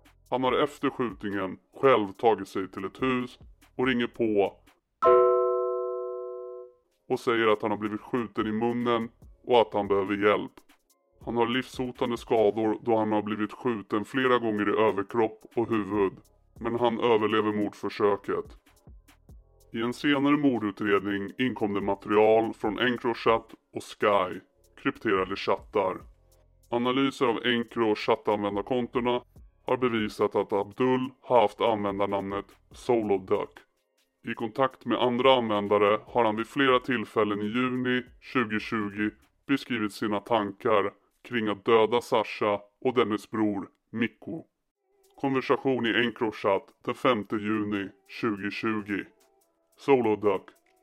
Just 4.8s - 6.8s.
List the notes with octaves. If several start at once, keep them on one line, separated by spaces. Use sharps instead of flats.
F#4 B4 E5 C6 E6